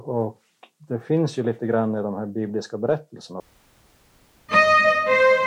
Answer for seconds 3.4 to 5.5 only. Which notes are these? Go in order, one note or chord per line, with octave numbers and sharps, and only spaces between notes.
D#5
C5